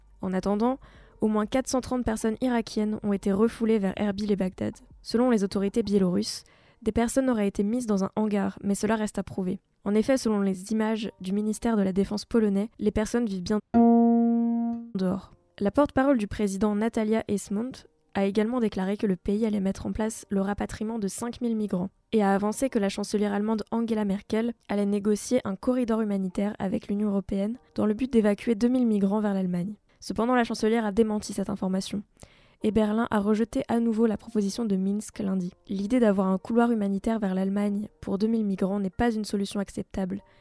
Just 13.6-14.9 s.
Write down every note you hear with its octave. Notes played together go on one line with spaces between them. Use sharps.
A#3